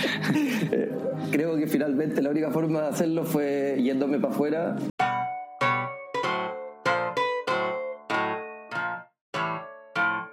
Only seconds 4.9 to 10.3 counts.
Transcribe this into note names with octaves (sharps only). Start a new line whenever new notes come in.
B2 G3 F#5
B2 G3 C#5
B4
A2 F#3 C5
A#2 F3 C5
B4
A2 F#3 C5
A2 F#3 D#5
A#2 F3
A2 E3 G3 C#5
A2 F3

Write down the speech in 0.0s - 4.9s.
creo que finalmente la única forma de hacerlo fue yéndome para afuera.